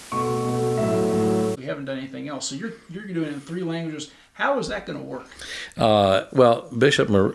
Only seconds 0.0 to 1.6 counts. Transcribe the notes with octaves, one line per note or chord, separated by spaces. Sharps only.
B2 A3 C#6
B2 A3
A2 F#3 A3 E5
A2 F#3 A3